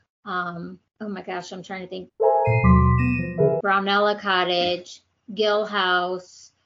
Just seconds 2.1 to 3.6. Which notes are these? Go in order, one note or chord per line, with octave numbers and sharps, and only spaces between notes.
A4 A#4 C5 E5 G#5 A#5
A#2 C7 D#7
D#2 B2 F#3 C6 D6 B6
B3 A#6 D#7 E7
F3
D3 G#4 A#4 B4 E5